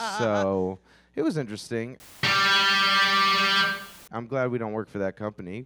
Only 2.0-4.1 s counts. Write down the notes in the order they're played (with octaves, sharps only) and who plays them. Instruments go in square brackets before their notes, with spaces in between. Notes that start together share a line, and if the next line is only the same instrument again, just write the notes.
[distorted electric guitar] G3 G4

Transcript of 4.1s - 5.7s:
I'm glad we don't work for that company.